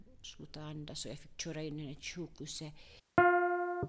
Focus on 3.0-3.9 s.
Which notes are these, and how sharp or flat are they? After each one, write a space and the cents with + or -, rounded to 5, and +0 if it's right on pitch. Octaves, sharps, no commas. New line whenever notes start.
F4 +20 F5 -5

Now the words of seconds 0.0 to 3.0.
Slutade andas och jag fick köra in henne till sjukhuset